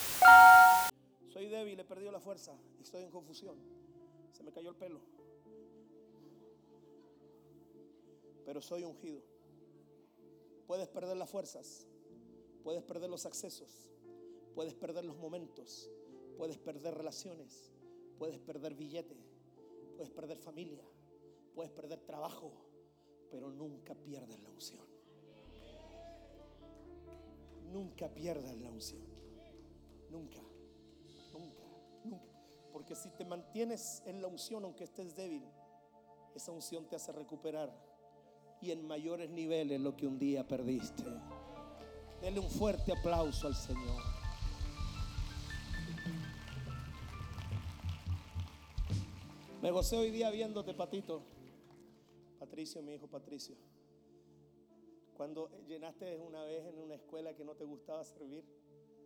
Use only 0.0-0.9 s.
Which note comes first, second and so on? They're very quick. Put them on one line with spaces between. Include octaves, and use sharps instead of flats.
F#5 F6 A#5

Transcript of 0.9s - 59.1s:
Soy débil, he perdido la fuerza estoy en confusión. Se me cayó el pelo. Pero soy ungido. Puedes perder las fuerzas, puedes perder los accesos, puedes perder los momentos, puedes perder relaciones, puedes perder billete, puedes perder familia, puedes perder trabajo, pero nunca pierdas la unción. Nunca pierdas la unción. Nunca, nunca, nunca. Porque si te mantienes en la unción, aunque estés débil, esa unción te hace recuperar y en mayores niveles lo que un día perdiste. Dele un fuerte aplauso al Señor. Me gocé hoy día viéndote, Patito. Patricio, mi hijo Patricio. Cuando llenaste una vez en una escuela que no te gustaba servir.